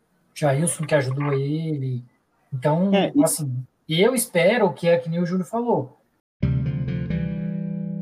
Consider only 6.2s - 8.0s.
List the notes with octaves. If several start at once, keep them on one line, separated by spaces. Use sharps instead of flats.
D2 C3 E3 G3
D3 F3
D3 F3
E3 G3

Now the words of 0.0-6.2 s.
Jailson que ajudou ele. Então, é, assim, eu espero que é que nem o Júlio falou,